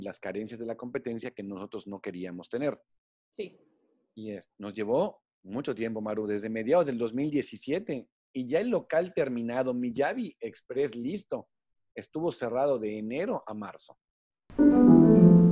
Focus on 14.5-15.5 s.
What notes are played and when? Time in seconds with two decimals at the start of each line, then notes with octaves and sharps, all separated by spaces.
14.58 D4
14.72 B3
14.87 E3
15.02 A3
15.16 F3